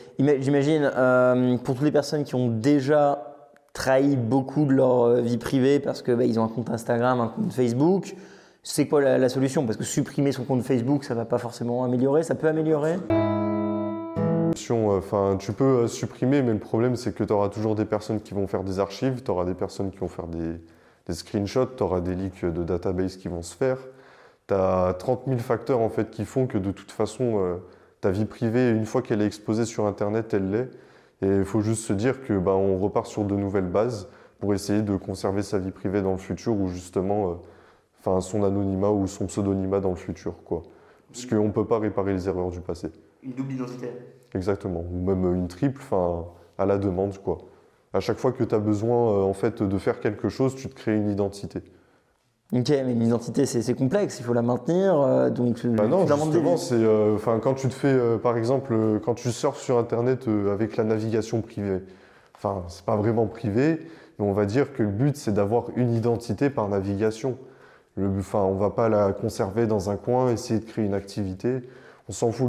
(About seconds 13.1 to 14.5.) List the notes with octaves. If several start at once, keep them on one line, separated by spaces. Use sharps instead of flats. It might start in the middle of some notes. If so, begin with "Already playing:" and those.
Already playing: G#2 G#3 E4
A2 E3 G#3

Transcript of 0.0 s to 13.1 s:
J'imagine, pour toutes les personnes qui ont déjà trahi beaucoup de leur euh, vie privée parce qu'ils bah, ont un compte Instagram, un compte Facebook, c'est quoi la, solution? Parce que supprimer son compte Facebook, ça va pas forcément améliorer, ça peut améliorer?